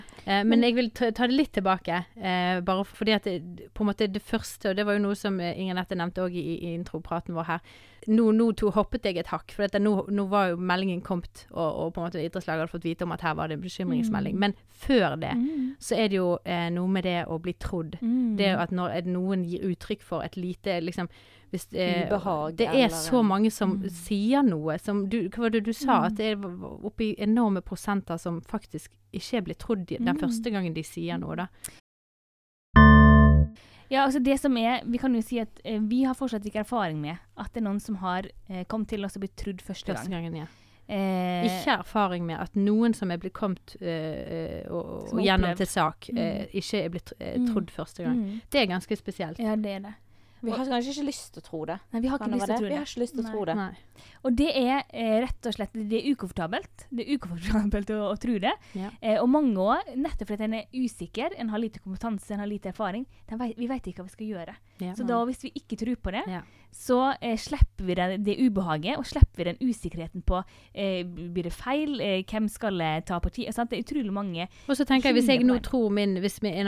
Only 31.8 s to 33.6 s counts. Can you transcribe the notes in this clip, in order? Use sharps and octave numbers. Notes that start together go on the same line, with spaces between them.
D2 A3 C6 A6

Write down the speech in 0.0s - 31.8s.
Eh, men jeg vil ta, ta det litt tilbake, eh, bare fordi at det, på en måte det første, og det var jo noe som eh, Inger Nette nevnte òg i, i intropraten vår her. Nå, nå to, hoppet jeg et hakk, for dette, nå, nå var jo meldingen kommet, og, og på en måte idrettslaget hadde fått vite om at her var det en bekymringsmelding. Mm. Men før det Mm. så er det jo eh, noe med det å bli trodd. Mm. Det at når noen gir uttrykk for et lite liksom hvis, eh, Ubehag, Det er eller- så mange som Mm. sier noe som du, Hva var det du sa? Mm. At det er oppi enorme prosenter som faktisk ikke blir trodd den Mm. første gangen de sier noe, da.